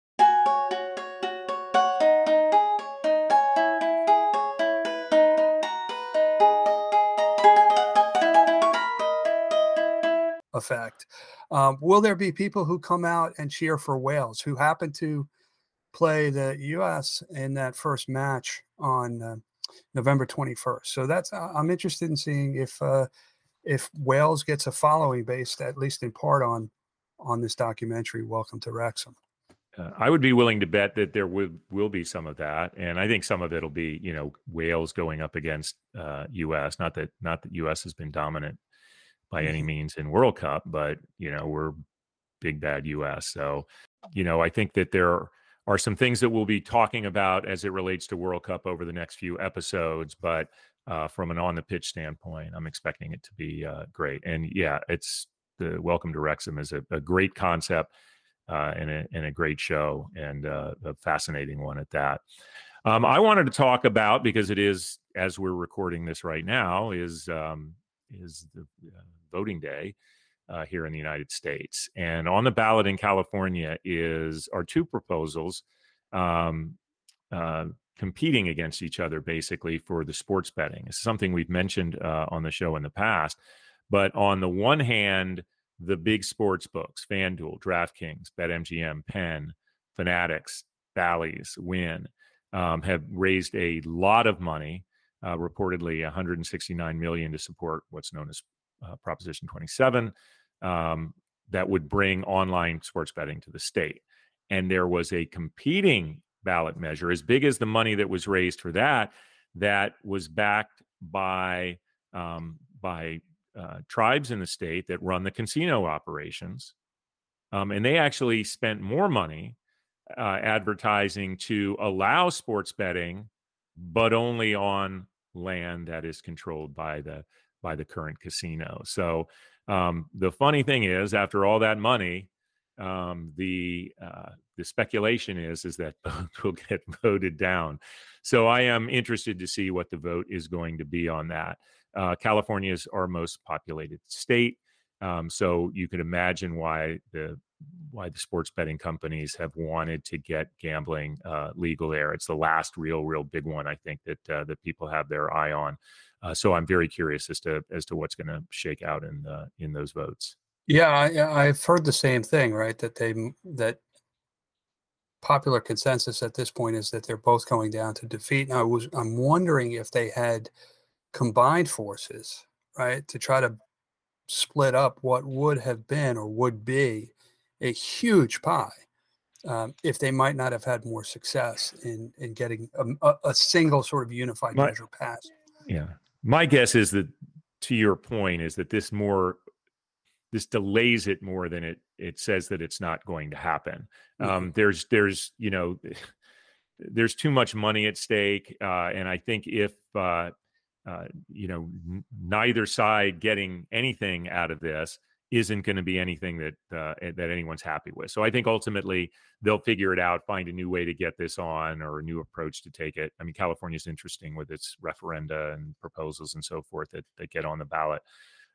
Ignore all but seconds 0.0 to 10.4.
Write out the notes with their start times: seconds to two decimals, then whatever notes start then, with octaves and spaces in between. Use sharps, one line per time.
0.19 F#4 G#5
0.46 C#5
0.71 F#4
0.97 C#5
1.23 F#4
1.48 C#5
1.74 C#5 F#5
2.00 D#4
2.26 D#4
2.52 G#4
2.79 C#5
3.04 D#4
3.30 C#5 G#5
3.56 E4
3.81 E4
4.07 G#4
4.34 C#5
4.59 E4
4.85 B4
5.12 D#4
5.37 D#4
5.63 F#4 A#5
5.89 B4
6.14 D#4
6.40 G#4
6.66 D#5
6.92 G#4
7.17 D#5 A#5
7.38 B5
7.44 G#4
7.56 G#5
7.70 D#5
7.76 F#5
7.95 D#5 G#5
8.15 F#5
8.21 E4
8.34 G#5
8.47 E4
8.62 C#6
8.73 A#4 B5
8.99 D#5
9.25 E4
9.51 D#5
9.76 E4
10.03 E4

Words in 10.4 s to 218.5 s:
effect. Um, will there be people who come out and cheer for Wales who happen to play the U.S. in that first match on uh, November 21st? So that's I'm interested in seeing if uh, if Wales gets a following based at least in part on on this documentary. Welcome to Wrexham. Uh, I would be willing to bet that there will will be some of that, and I think some of it'll be you know Wales going up against uh, U.S. Not that not that U.S. has been dominant by any means in World Cup, but you know we're big bad U.S. So you know I think that there are some things that we'll be talking about as it relates to World Cup over the next few episodes, but uh, from an on the pitch standpoint, I'm expecting it to be uh, great. And yeah, it's the Welcome to Wrexham is a, a great concept uh, and, a, and a great show and uh, a fascinating one at that. Um, I wanted to talk about because it is as we're recording this right now is um, is the uh, voting day uh, here in the United States, and on the ballot in California is are two proposals um, competing against each other basically for the sports betting. It's something we've mentioned uh, on the show in the past, but on the one hand the big sports books FanDuel, DraftKings, BetMGM, Penn, Fanatics, Bally's, Wynn um, have raised a lot of money, uh, reportedly 169 million to support what's known as uh, Proposition 27, um, that would bring online sports betting to the state. And there was a competing ballot measure, as big as the money that was raised for that, that was backed by um, by uh, tribes in the state that run the casino operations. Um, and they actually spent more money uh, advertising to allow sports betting, but only on land that is controlled by the by the current casino. So um, the funny thing is, after all that money, um, the uh, the speculation is is that both will get voted down. So I am interested to see what the vote is going to be on that. Uh, California is our most populated state, um, so you can imagine why the why the sports betting companies have wanted to get gambling uh, legal there. It's the last real, real big one I think that uh, that people have their eye on. Uh, so I'm very curious as to as to what's going to shake out in the, in those votes. Yeah, I, I've heard the same thing. Right, that they that popular consensus at this point is that they're both going down to defeat. Now, I was I'm wondering if they had combined forces, right, to try to split up what would have been or would be a huge pie. Um, if they might not have had more success in in getting a, a single sort of unified My- measure passed. Yeah. My guess is that to your point is that this more this delays it more than it it says that it's not going to happen. Um, there's there's you know there's too much money at stake, uh, and I think if uh, uh, you know n- neither side getting anything out of this isn't going to be anything that uh, that anyone's happy with. So I think ultimately they'll figure it out, find a new way to get this on or a new approach to take it. I mean, California's interesting with its referenda and proposals and so forth that that get on the ballot.